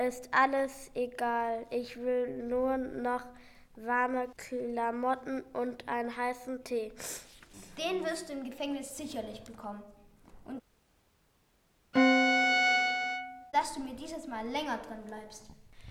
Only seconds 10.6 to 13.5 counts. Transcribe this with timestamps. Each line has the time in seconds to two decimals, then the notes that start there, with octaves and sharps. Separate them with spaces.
11.95 C4 F#5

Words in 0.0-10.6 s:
ist alles egal. Ich will nur noch warme Klamotten und einen heißen Tee. Den wirst du im Gefängnis sicherlich bekommen. Und